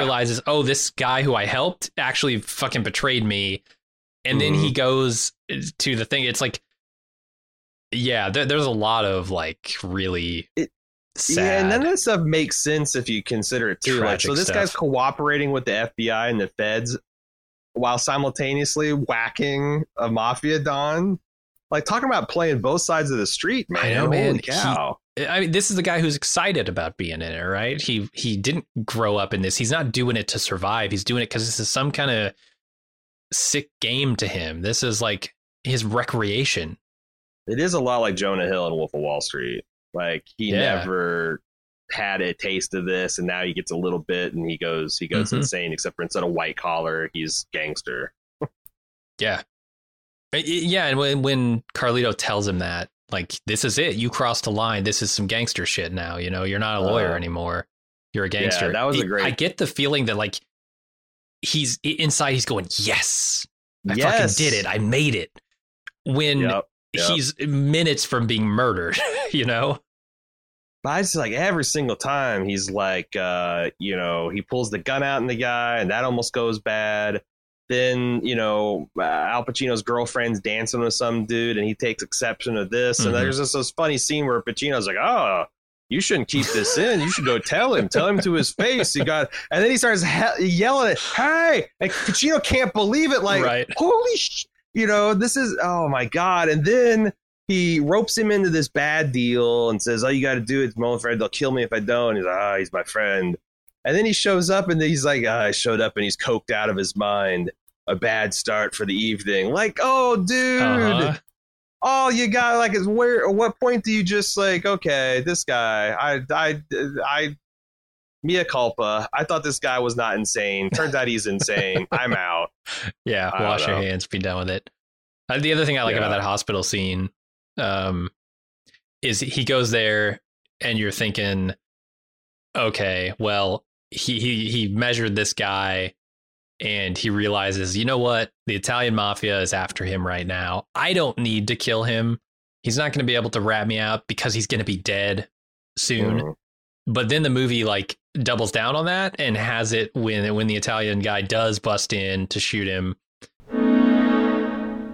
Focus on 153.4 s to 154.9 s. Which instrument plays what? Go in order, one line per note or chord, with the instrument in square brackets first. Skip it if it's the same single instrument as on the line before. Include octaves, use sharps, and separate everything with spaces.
[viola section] A3 B3 C#4 D#4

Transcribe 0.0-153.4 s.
realizes oh this guy who I helped actually fucking betrayed me and then Mm-hmm. he goes to the thing it's like yeah there, there's a lot of like really It- sad Yeah, and none of this stuff makes sense if you consider it too. Like, so this stuff. guy's cooperating with the FBI and the feds while simultaneously whacking a mafia don. Like talking about playing both sides of the street, man. I know, man. Holy cow. I mean, this is the guy who's excited about being in it, right? He he didn't grow up in this. He's not doing it to survive. He's doing it because this is some kind of sick game to him. This is like his recreation. It is a lot like Jonah Hill and Wolf of Wall Street. Like he Yeah. never had a taste of this, and now he gets a little bit, and he goes he goes Mhm. insane. Except for instead of white collar, he's gangster. Yeah, yeah. And when when Carlito tells him that, like, this is it. You crossed a line. This is some gangster shit now. You know, you're not a lawyer Uh, anymore. You're a gangster. that was a great- I get the feeling that like he's inside. He's going, yes, I Yes. fucking did it. I made it. When Yep. Yep. he's minutes from being murdered, you know? But I just like every single time he's like, uh, you know, he pulls the gun out in the guy, and that almost goes bad. Then you know, uh, Al Pacino's girlfriend's dancing with some dude, and he takes exception of this. Mhm. And there's just this funny scene where Pacino's like, "Oh, you shouldn't keep this in. You should go tell him. Tell him to his face. You got." And then he starts he- yelling at, "Hey!" And Pacino can't believe it. Like, Right. holy sh! You know, this is oh my god. And then he ropes him into this bad deal and says, "All you got to do is my friend. They'll kill me if I don't." He's like, "Ah, he's my friend." And then he shows up and he's like, ah, "I showed up and he's coked out of his mind." A bad start for the evening. Like, oh, dude, Uh-huh. all you got like is where? At what point do you just like, okay, this guy, I, I, I, mea culpa. I thought this guy was not insane. Turns out he's insane. I'm out. Yeah, I wash your know. hands, be done with it. Uh, the other thing I like Yeah. about that hospital scene um, is he goes there and you're thinking, okay, well, he, he, he measured this guy and he realizes, you know what? The Italian mafia is after him right now. I don't need to kill him. He's not going to be able to rat me out because he's going to be dead soon. Mhm. But then the movie like doubles down on that and has it when when the Italian guy does bust in to shoot him.